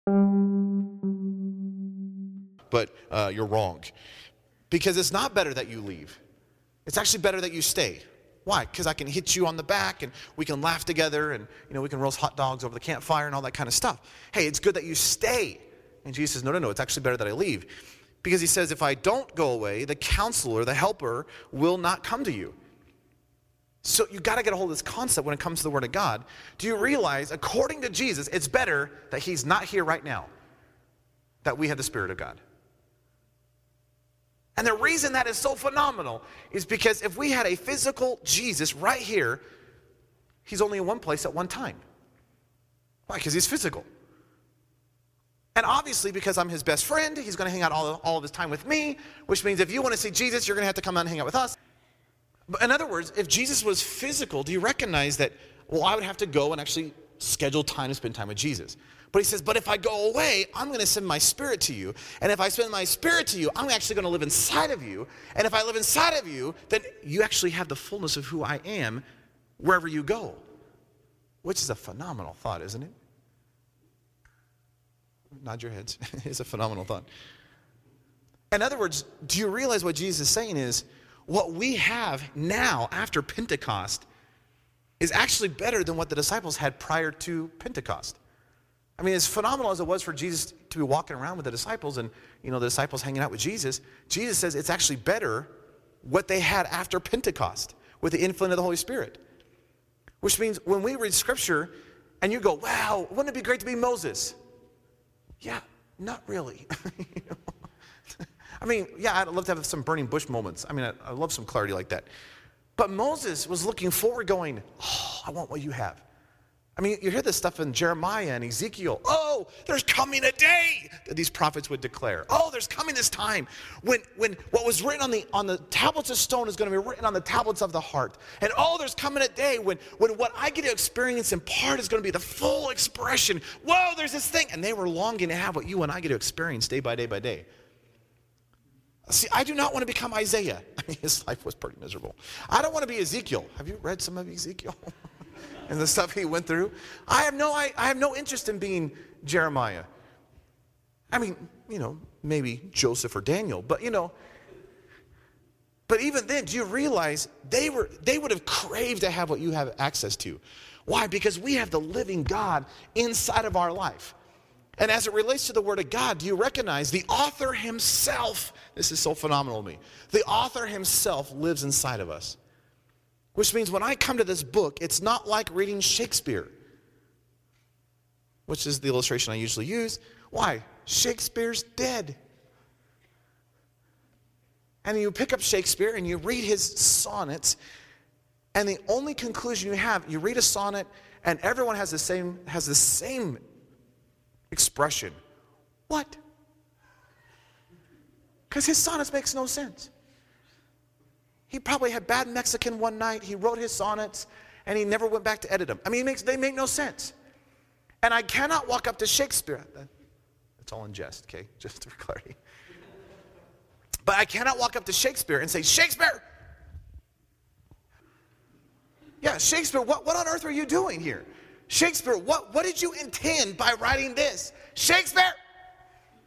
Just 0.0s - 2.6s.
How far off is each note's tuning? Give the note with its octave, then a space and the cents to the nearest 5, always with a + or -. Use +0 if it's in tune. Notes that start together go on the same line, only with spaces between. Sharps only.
G3 +20
G3 -25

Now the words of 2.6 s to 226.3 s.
but uh, you're wrong. Because it's not better that you leave, it's actually better that you stay. Why? Because I can hit you on the back and we can laugh together and you know we can roast hot dogs over the campfire and all that kind of stuff. Hey, it's good that you stay. And Jesus says, No, no, no, it's actually better that I leave. Because he says, if I don't go away, the counselor, the helper, will not come to you. So you got to get a hold of this concept when it comes to the Word of God. Do you realize, according to Jesus, it's better that He's not here right now, that we have the Spirit of God? And the reason that is so phenomenal is because if we had a physical Jesus right here, He's only in one place at one time. Why? Because He's physical. And obviously, because I'm his best friend, he's going to hang out all, all of his time with me, which means if you want to see Jesus, you're going to have to come out and hang out with us. But in other words, if Jesus was physical, do you recognize that, well, I would have to go and actually schedule time to spend time with Jesus? But he says, but if I go away, I'm going to send my spirit to you. And if I send my spirit to you, I'm actually going to live inside of you. And if I live inside of you, then you actually have the fullness of who I am wherever you go. Which is a phenomenal thought, isn't it? Nod your heads. it's a phenomenal thought. In other words, do you realize what Jesus is saying is what we have now after Pentecost is actually better than what the disciples had prior to Pentecost? I mean, as phenomenal as it was for Jesus to be walking around with the disciples and, you know, the disciples hanging out with Jesus, Jesus says it's actually better what they had after Pentecost with the infilling of the Holy Spirit. Which means when we read scripture and you go, wow, wouldn't it be great to be Moses? Yeah, not really. I mean, yeah, I'd love to have some burning bush moments. I mean, I, I love some clarity like that. But Moses was looking forward, going, oh, I want what you have. I mean, you hear this stuff in Jeremiah and Ezekiel. Oh, there's coming a day that these prophets would declare. Oh, there's coming this time when, when what was written on the, on the tablets of stone is going to be written on the tablets of the heart. And oh, there's coming a day when, when what I get to experience in part is going to be the full expression. Whoa, there's this thing. And they were longing to have what you and I get to experience day by day by day. See, I do not want to become Isaiah. I mean, his life was pretty miserable. I don't want to be Ezekiel. Have you read some of Ezekiel? and the stuff he went through. I have no, I, I have no interest in being Jeremiah. I mean, you know, maybe Joseph or Daniel, but you know, but even then, do you realize they were they would have craved to have what you have access to? Why? Because we have the living God inside of our life. And as it relates to the Word of God, do you recognize the author himself? This is so phenomenal to me. The author himself lives inside of us. Which means when I come to this book, it's not like reading Shakespeare, which is the illustration I usually use. Why? Shakespeare's dead. And you pick up Shakespeare and you read his sonnets, and the only conclusion you have, you read a sonnet, and everyone has the same, has the same expression. What? Because his sonnets makes no sense. He probably had bad Mexican one night. He wrote his sonnets and he never went back to edit them. I mean, makes, they make no sense. And I cannot walk up to Shakespeare. That's all in jest, okay? Just for clarity. But I cannot walk up to Shakespeare and say, Shakespeare! Yeah, Shakespeare, what, what on earth are you doing here? Shakespeare, what, what did you intend by writing this? Shakespeare!